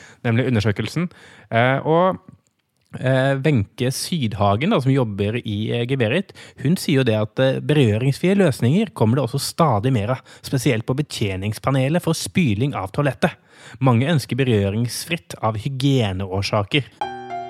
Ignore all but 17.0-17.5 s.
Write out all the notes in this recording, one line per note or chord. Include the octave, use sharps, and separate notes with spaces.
B2 G5
F5